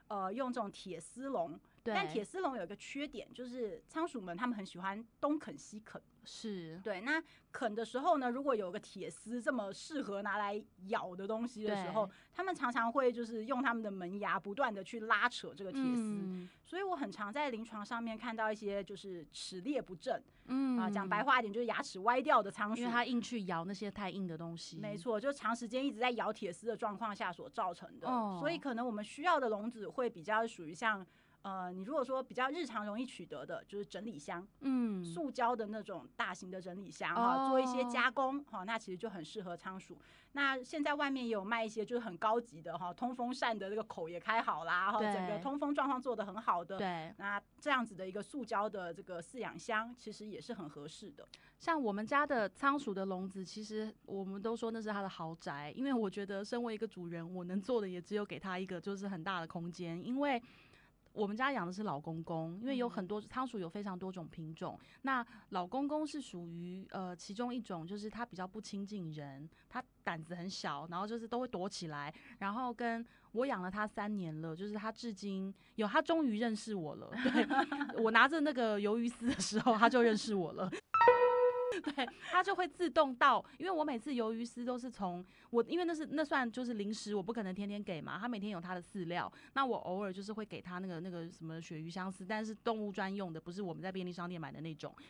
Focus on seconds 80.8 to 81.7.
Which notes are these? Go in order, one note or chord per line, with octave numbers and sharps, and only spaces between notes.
E6
A#5
B4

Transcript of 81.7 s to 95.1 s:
对，它就会自动到，因为我每次鱿鱼丝都是从我，因为那是那算就是零食，我不可能天天给嘛。它每天有它的饲料，那我偶尔就是会给它那个那个什么鳕鱼香丝，但是动物专用的，不是我们在便利商店买的那种。